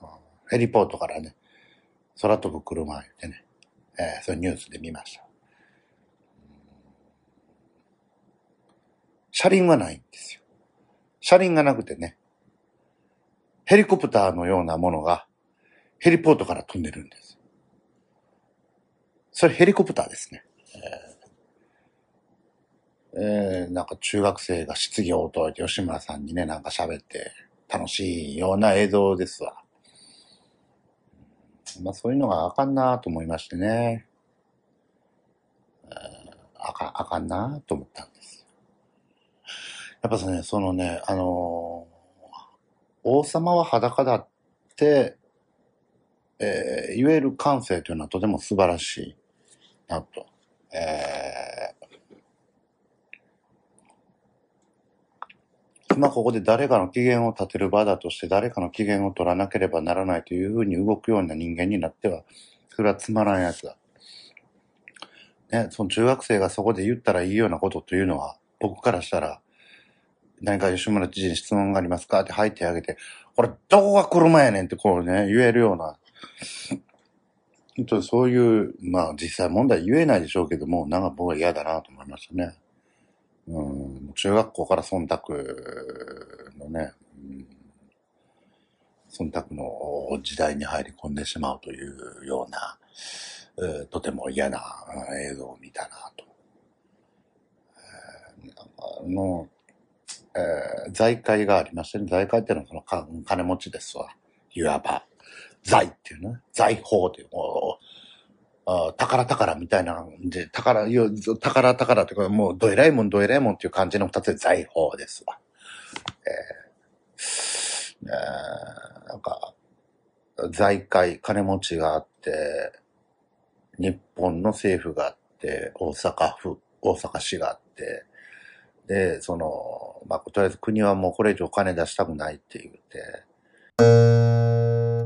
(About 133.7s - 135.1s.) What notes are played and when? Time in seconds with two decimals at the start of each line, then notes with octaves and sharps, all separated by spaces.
133.79 A#2